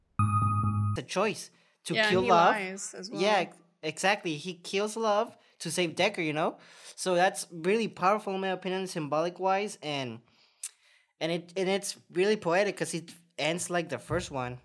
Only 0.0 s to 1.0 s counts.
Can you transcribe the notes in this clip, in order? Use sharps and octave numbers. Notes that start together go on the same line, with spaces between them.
G#2 D#6
G#2
G#2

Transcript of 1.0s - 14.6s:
a choice to yeah, kill love. well. Yeah, exactly. He kills love to save Deckard, you know? So that's really powerful in my opinion, symbolic wise and and it and it's really poetic because it ends like the first one.